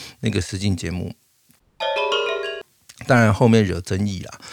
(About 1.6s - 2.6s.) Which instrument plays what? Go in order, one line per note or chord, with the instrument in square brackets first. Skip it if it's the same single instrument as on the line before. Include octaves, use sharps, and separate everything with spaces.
[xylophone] C5 C#5 D#5 E5 A5
G4 G#4 D5 B5 G7
G#4 A#4 C6 C#6 F6
G4 E5
G#6 F7 F#7